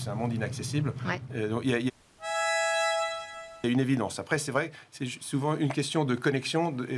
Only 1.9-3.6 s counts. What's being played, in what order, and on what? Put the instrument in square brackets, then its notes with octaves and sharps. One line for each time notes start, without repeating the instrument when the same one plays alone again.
[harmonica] E5 G#5